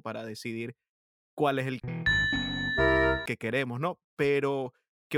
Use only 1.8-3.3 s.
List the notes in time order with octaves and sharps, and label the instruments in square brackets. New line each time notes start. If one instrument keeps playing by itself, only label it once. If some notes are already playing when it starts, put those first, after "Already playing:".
[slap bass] B2 E3
[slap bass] G#1 F#2 [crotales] A6
[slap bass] F#1 B3 C#4
[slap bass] C2 [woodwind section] E4 G4 A#4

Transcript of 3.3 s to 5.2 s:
que queremos, ¿no? Pero, ¿qué